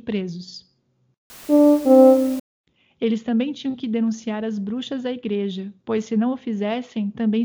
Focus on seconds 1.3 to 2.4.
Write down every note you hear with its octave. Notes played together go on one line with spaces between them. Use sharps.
D4
C4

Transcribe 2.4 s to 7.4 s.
Eles também tinham que denunciar as bruxas à igreja, pois se não o fizessem, também